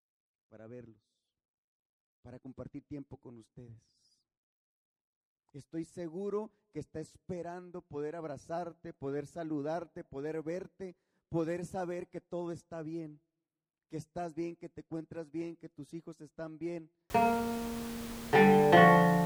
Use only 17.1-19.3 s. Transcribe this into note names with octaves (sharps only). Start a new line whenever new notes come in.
A#3
D3 G3
F3 F#4